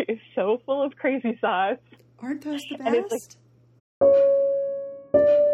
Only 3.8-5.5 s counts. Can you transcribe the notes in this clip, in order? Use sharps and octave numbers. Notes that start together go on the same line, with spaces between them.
C#5
D5